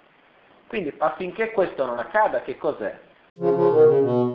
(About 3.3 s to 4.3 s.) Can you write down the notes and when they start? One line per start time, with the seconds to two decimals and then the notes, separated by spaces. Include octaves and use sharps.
3.38 C#3 F3
3.53 C#3 F3
3.69 B2 D#3
3.85 C#3
4.01 B2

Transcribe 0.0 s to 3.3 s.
Quindi affinché questo non accada, che cos'è?